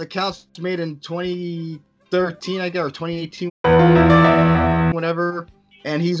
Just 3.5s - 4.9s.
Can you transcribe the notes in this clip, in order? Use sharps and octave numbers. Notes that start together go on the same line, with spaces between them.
E2 B4
F4
E2 E4
D5
E2 E5
E2